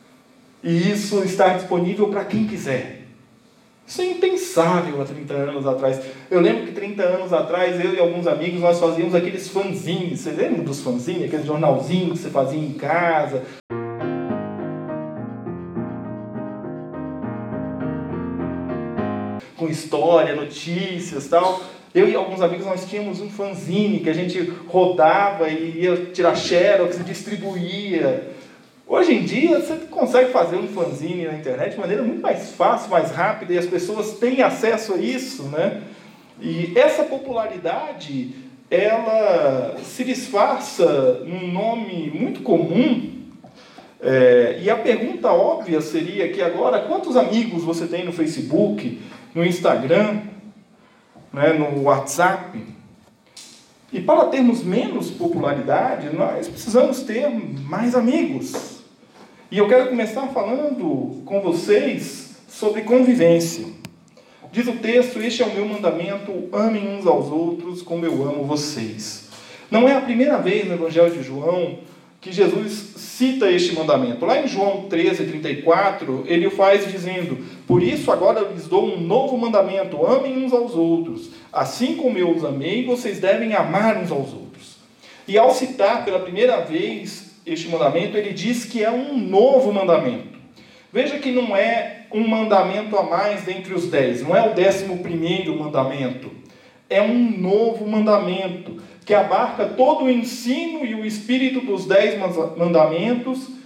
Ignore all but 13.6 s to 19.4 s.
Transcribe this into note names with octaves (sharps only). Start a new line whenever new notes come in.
A#2 A#3 F4
D#3 C4 F4
G#2 D#3 G#3 D#4
D#3 C4 F4
D#3 A#3 D#4
A#2 G#3 C4
F2 C3 F3
A#2 F3 G#3 C4 D#4
A#2 G#3 D#4
C3 G#3 C4 D#4
D#3 C4 F4
F2 D#3 C4 D#4
A#2 G#3 D#4
F2 D#3 G#3 C4 D#4
F2 C3 D#3 A#3 D#4
F2 C3 F3 A#3
F2 C3 F3 C4 D#4
D#3 A#3 F4
G#2 G#3 C4 F4